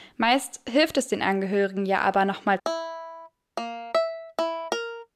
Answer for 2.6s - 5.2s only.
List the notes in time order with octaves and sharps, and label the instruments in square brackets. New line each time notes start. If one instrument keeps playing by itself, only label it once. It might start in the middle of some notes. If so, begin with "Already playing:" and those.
[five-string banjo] E4
A#3
E5
E4
A#4